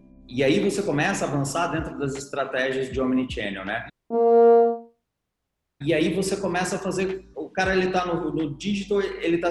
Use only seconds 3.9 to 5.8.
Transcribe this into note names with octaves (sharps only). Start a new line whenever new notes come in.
A#3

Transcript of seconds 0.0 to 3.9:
E aí você começa a avançar dentro das estratégias de omnichannel, né?